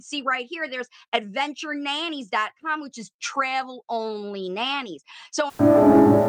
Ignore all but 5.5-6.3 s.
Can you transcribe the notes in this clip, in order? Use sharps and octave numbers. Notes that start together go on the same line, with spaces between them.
A2 D4
G#3
C#4
A2
A2 D4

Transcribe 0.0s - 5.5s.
see right here there's adventurenannies.com which is travel only nannies so